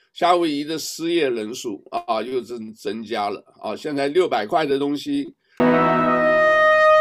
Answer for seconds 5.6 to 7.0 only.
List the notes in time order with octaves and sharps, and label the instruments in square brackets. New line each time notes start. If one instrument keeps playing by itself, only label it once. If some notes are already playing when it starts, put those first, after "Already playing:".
Already playing: [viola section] E3 B3 D#4 F#4
[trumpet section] E5
D#5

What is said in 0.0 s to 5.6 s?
夏威夷的失业人数啊又增增加了啊，现在六百块的东西。